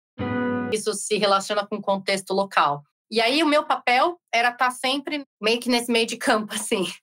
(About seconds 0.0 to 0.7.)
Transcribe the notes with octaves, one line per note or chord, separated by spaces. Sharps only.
G#2 F#3 B3 C#4 G#4 B4